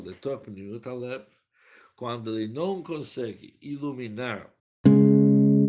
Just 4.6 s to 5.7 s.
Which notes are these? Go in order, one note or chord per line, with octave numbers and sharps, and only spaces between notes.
C#3 G#3